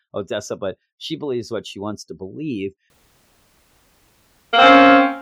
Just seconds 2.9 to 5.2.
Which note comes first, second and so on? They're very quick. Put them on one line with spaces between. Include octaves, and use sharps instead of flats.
A#3 C4 C#4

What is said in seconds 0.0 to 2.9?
Odessa, but she believes what she wants to believe.